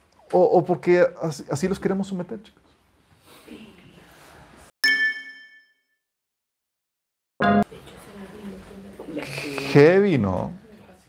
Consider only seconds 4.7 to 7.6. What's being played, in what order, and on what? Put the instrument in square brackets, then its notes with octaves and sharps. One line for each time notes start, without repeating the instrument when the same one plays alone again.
[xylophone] A6 C#7 G7
[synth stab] G1 G#3 F5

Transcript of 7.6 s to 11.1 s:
Heavy, ¿no?